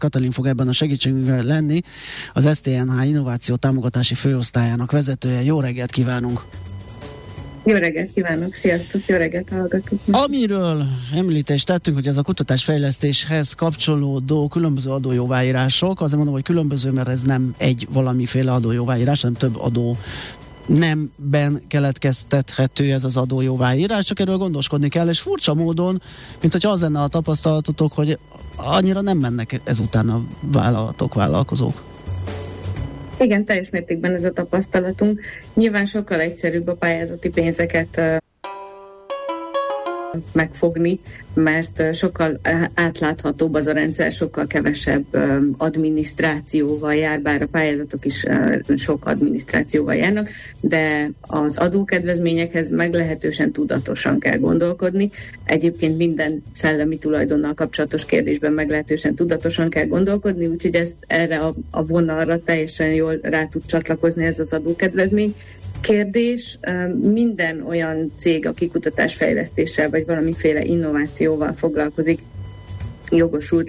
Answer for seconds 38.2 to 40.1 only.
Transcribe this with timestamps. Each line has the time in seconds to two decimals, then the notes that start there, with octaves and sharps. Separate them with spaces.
38.44 G3
39.10 C#5
39.29 E4
39.54 C#5
39.70 G#4
39.86 F4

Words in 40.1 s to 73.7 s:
megfogni, mert sokkal átláthatóbb az a rendszer, sokkal kevesebb adminisztrációval jár, bár a pályázatok is sok adminisztrációval járnak, de az adókedvezményekhez meglehetősen tudatosan kell gondolkodni. Egyébként minden szellemi tulajdonnal kapcsolatos kérdésben meglehetősen tudatosan kell gondolkodni, úgyhogy ez erre a, a vonalra teljesen jól rá tud csatlakozni ez az adókedvezmény kérdés. Minden olyan cég, aki kutatásfejlesztéssel vagy valamiféle innovációval foglalkozik, jogosult